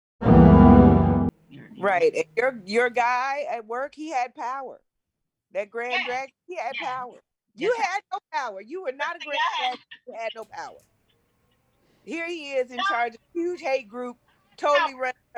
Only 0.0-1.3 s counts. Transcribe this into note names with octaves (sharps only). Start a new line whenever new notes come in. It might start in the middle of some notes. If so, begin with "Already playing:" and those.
C#2 F#2 E3 G3 A#3 B3